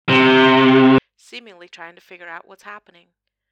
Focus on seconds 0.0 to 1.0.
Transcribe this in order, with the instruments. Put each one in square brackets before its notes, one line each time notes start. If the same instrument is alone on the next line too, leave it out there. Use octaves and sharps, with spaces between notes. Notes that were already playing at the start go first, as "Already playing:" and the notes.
[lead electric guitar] C3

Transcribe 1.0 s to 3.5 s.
seemingly trying to figure out what's happening.